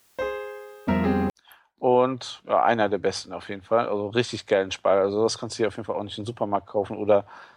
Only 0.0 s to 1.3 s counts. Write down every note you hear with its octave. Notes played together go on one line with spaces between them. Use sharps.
G#4 C5
F2 F3 G3 B3 A#4 E5
C4 G4 G#4